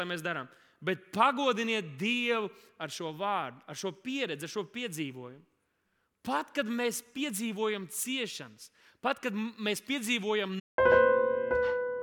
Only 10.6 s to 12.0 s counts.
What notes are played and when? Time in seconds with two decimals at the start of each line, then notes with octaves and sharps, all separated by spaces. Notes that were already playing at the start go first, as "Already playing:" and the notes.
10.78 C5
10.85 B4
10.92 C5
11.51 B4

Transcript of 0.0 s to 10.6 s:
mēs darām. Bet pagodiniet Dievu ar šo vārdu, ar šo pieredzi, ar šo piedzīvojumu. Pat kad mēs piedzīvojam ciešanas, pat kad mēs piedzīvojam